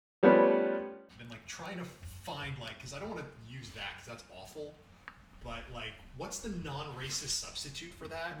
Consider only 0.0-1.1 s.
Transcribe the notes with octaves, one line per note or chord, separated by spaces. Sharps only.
F3 G3 A3 B3 C#4 B4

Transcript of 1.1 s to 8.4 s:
I've been like trying to find like because I don't want to use that because that's awful. But like, what's the non-racist substitute for that?